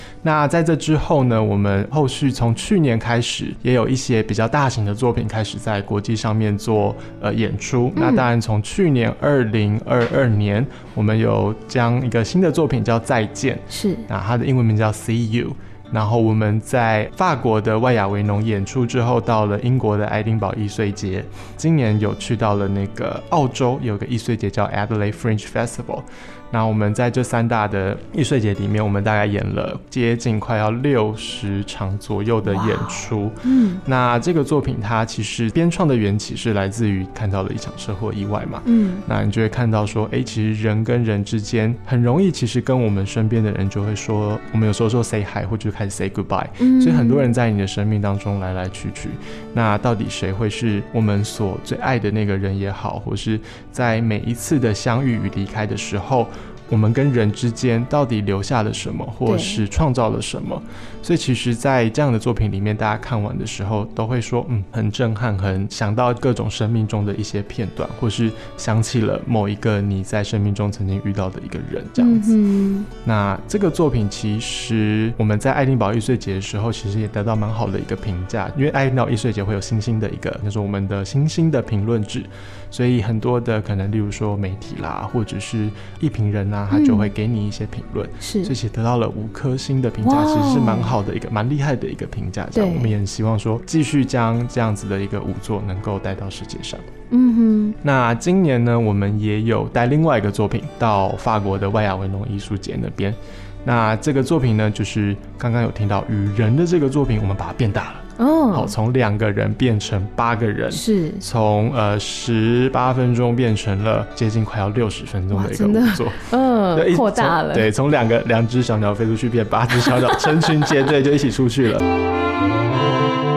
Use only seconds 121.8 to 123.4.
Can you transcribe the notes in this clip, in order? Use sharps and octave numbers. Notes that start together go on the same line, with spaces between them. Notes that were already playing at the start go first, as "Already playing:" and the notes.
Already playing: F2 E4 G4
D4 F4
G2
A2
A#2
C3 C4 E4
D3
C3
D3
D3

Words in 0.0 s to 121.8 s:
那在这之后呢，我们后续从去年开始也有一些比较大型的作品开始在国际上面做呃演出。嗯、那当然从去年二零二二年，我们有将一个新的作品叫《再见》，是，那它的英文名叫 See You。然后我们在法国的外雅维农演出之后，到了英国的爱丁堡艺穗节，今年有去到了那个澳洲，有个艺穗节叫 Adelaide Fringe Festival。那我们在这三大的艺穗节里面，我们大概演了接近快要六十场左右的演出。嗯，那这个作品它其实编创的缘起是来自于看到了一场车祸意外嘛。嗯，那你就会看到说，哎，其实人跟人之间很容易，其实跟我们身边的人就会说，我们有时候说 say hi 或者开始 say goodbye。嗯，所以很多人在你的生命当中来来去去，那到底谁会是我们所最爱的那个人也好，或是在每一次的相遇与离开的时候。我们跟人之间到底留下了什么，或是创造了什么？所以其实，在这样的作品里面，大家看完的时候都会说，嗯，很震撼，很想到各种生命中的一些片段，或是想起了某一个你在生命中曾经遇到的一个人，这样子。嗯、那这个作品其实我们在爱丁堡艺穗节的时候，其实也得到蛮好的一个评价，因为爱丁堡艺穗节会有星星的一个，就是我们的星星的评论制，所以很多的可能，例如说媒体啦，或者是一评人啊他就会给你一些评论，是、嗯，所以其实得到了五颗星的评价，其实是蛮好的一个蛮厉害的一个评价。这样，我们也很希望说继续将这样子的一个舞作能够带到世界上。嗯哼，那今年呢，我们也有带另外一个作品到法国的外亚维农艺术节那边。那这个作品呢，就是刚刚有听到与人的这个作品，我们把它变大了。哦，好，从两个人变成八个人，是从呃十八分钟变成了接近快要六十分钟的一个工作，嗯，扩大了，对，从两个两只小鸟飞出去变八只小鸟，成群结队就一起出去了。